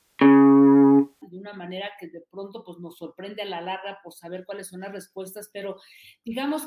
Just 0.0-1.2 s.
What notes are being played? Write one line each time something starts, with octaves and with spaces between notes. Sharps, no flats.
C#3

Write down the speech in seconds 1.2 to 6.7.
y de una manera que de pronto pues, nos sorprende a la larga por saber cuáles son las respuestas, pero digamos